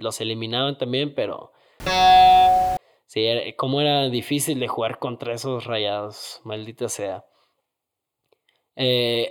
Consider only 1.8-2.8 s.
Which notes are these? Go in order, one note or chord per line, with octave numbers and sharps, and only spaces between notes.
F#3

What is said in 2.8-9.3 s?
Sí, cómo era difícil de jugar contra esos rayados, maldita sea. Eh,